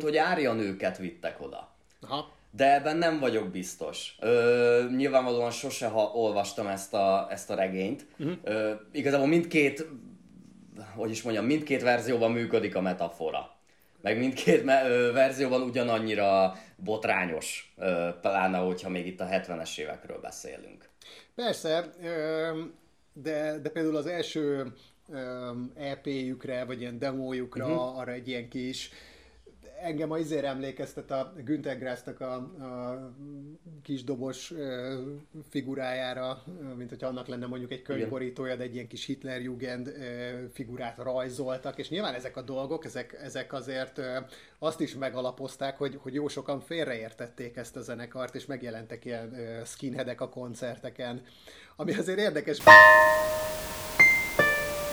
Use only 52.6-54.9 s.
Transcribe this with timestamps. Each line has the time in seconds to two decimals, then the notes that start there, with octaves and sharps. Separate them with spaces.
52.67 D#5 A#5 C6 A6 A#6
53.99 C7
54.39 D5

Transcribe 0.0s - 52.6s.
hogy árja nőket vittek oda. Aha. De ebben nem vagyok biztos. Ö, nyilvánvalóan sose ha olvastam ezt a, ezt a regényt. Uh-huh. Ö, igazából mindkét, hogy is mondjam, mindkét verzióban működik a metafora. Meg mindkét me- ö, verzióban ugyanannyira botrányos, ö, pláne hogyha még itt a 70-es évekről beszélünk. Persze, ö, de, de például az első EP-jükre, vagy ilyen demójukra, uh-huh. arra egy ilyen kis engem a izére emlékeztet a Günther Grassnak a, a kis dobos figurájára, mint hogy annak lenne mondjuk egy könyvborítója, de egy ilyen kis Hitlerjugend figurát rajzoltak, és nyilván ezek a dolgok, ezek, ezek azért azt is megalapozták, hogy, hogy jó sokan félreértették ezt a zenekart, és megjelentek ilyen skinheadek a koncerteken, ami azért érdekes,